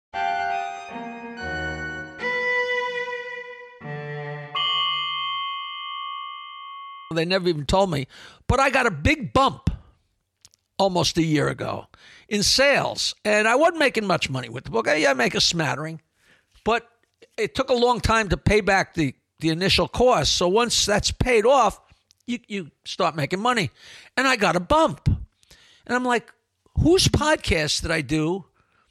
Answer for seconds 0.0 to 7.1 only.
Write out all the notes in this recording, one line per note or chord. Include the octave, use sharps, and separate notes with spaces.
G4 F5 G5 A5 F#6
D#6
A#3
D#2 F#4 F#6
B4
D3
C#6 D6 C7 F#7 G7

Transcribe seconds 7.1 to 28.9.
They never even told me, but I got a big bump almost a year ago in sales, and I wasn't making much money with the book. I, I make a smattering, but it took a long time to pay back the the initial cost. So once that's paid off, you you start making money, and I got a bump, and I'm like, whose podcast did I do